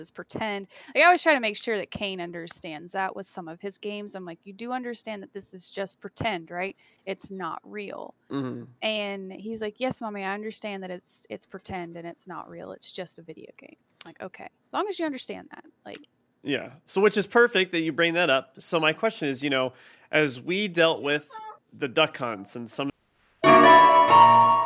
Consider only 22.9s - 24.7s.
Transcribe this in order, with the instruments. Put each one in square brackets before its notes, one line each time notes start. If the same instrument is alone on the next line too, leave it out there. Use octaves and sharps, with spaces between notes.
[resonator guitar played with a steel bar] A#3 D4 F#4 [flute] E5
[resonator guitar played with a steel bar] D5 E5 [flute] B5
[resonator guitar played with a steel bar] A#2 A#5 [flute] C#6